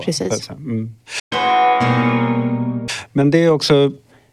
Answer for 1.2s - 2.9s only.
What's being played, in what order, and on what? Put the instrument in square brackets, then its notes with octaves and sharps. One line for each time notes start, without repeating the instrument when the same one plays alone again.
[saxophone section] E3 G#3 C#4 [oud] F#4 B4 C5
[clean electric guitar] B2 [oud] G3 A#3 D#4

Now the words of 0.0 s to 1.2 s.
Precis. Mm.